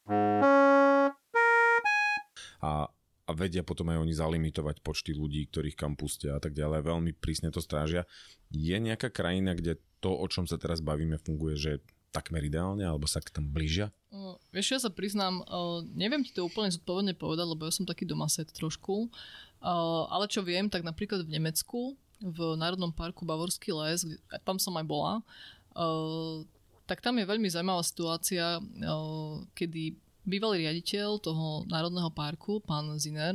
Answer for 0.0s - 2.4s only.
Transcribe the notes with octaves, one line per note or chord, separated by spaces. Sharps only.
G#2
C#4
A#4
G#5